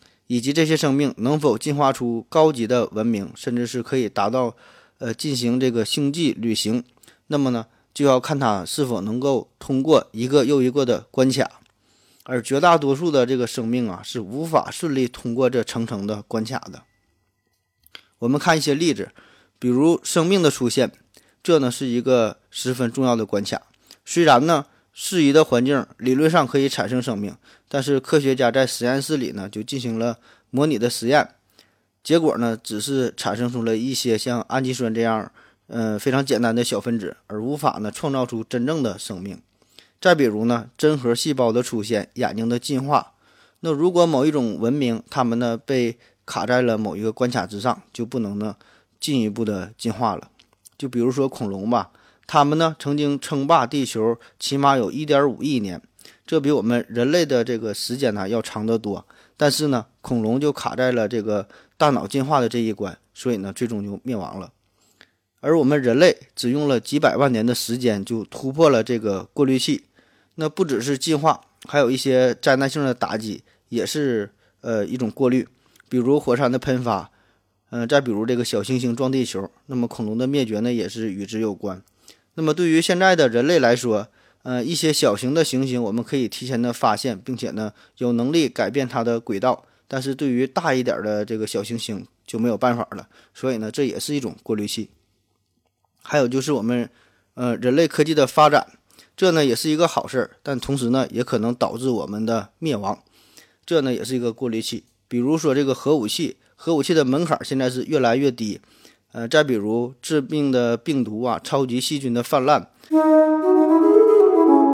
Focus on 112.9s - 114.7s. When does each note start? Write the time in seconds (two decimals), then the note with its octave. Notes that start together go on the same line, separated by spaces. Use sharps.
112.91 D#4
113.42 F#4
113.56 D#4
113.68 E4
113.82 G#4
113.94 A4
114.08 G#4
114.20 F#4
114.34 E4
114.47 C#4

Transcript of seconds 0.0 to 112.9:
以及这些生命能否进化出高级的文明，甚至是可以达到呃进行这个星际旅行，那么呢，就要看它是否能够通过一个又一个的关卡，而绝大多数的这个生命啊，是无法顺利通过这层层的关卡的。我们看一些例子，比如生命的出现，这呢是一个十分重要的关卡。虽然呢适宜的环境理论上可以产生生命，但是科学家在实验室里呢就进行了模拟的实验，结果呢只是产生出了一些像氨基酸这样，嗯非常简单的小分子，而无法呢创造出真正的生命。再比如呢真核细胞的出现，眼睛的进化。那如果某一种文明，它们呢被卡在了某一个关卡之上，就不能呢进一步的进化了。就比如说恐龙吧，它们呢曾经称霸地球，起码有一点五亿年，这比我们人类的这个时间呢要长得多。但是呢，恐龙就卡在了这个大脑进化的这一关，所以呢最终就灭亡了。而我们人类只用了几百万年的时间就突破了这个过滤器。那不只是进化，还有一些灾难性的打击，也是呃一种过滤。比如火山的喷发，嗯，再比如这个小行星撞地球，那么恐龙的灭绝呢，也是与之有关。那么对于现在的人类来说，呃，一些小型的行星我们可以提前的发现，并且呢有能力改变它的轨道，但是对于大一点的这个小行星就没有办法了。所以呢，这也是一种过滤器。还有就是我们，呃，人类科技的发展，这呢也是一个好事儿，但同时呢也可能导致我们的灭亡，这呢也是一个过滤器。比如说这个核武器，核武器的门槛现在是越来越低，呃，再比如致命的病毒啊、超级细菌的泛滥，